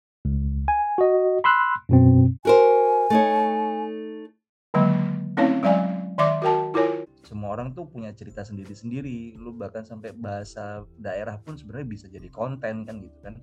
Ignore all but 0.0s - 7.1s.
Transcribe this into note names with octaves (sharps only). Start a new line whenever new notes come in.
C#2
G#5
F#4 D#5
B5 C6 E6 F#6
F#2 B2 C4
F#4 A#4 C5 G#5
A3 D#4 C#5
D3 D#3 F#3 G#3 A#3
A3 C4 C#4 E4 C#5 F5
F#3 G#3 D5 F5 G#5
D#3 D5 E5 C6 D6
F#4 A#4 G5 A5
E4 F4 A#4 C#5 G#5